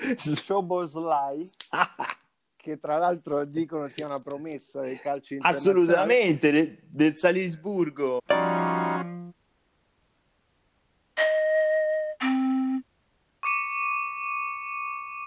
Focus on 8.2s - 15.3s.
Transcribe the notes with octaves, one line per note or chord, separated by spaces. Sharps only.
F3 G3 C#4 D#4 F4 F#4 D5
D#5
C4
C#6 D6 C#7 D#7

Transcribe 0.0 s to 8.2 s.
Szoboszlai, che tra l'altro dicono sia una promessa del calcio. Assolutamente, del, del Salisburgo.